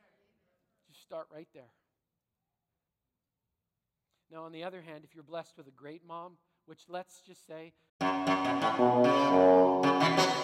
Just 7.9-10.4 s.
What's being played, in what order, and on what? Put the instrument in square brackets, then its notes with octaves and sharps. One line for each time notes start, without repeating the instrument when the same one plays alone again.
[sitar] F#2
F#2
B2
A2
[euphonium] B2
[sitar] C#3
[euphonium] F#2
[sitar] C#3
B2 E3
F#3 B3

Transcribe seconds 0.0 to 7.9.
Just start right there. Now, on the other hand, if you're blessed with a great mom, which let's just say